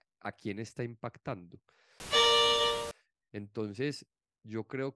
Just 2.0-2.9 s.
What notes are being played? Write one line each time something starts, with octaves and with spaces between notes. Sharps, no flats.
A#4 D5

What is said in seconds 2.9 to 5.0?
Entonces, yo creo